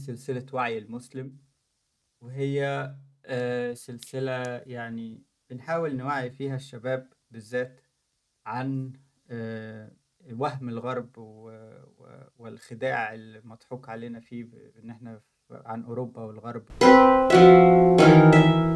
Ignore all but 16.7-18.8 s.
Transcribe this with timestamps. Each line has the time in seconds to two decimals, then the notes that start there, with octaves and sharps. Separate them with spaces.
16.81 C4 B4
17.30 F3 F#4 E5
17.98 D#3 E3 A#4
18.33 E5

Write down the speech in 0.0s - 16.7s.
سلسلة وعي المسلم وهي آه، سلسلة يعني بنحاول نوعي فيها الشباب بالذات عن آه، وهم الغرب والخداع المضحوك علينا فيه إن إحنا عن أوروبا والغرب